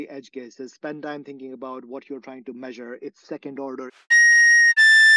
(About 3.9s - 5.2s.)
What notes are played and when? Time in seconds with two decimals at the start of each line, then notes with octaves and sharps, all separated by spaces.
4.11 A#6
4.77 A6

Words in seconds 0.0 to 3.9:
the edge cases, spend time thinking about what you're trying to measure, its second order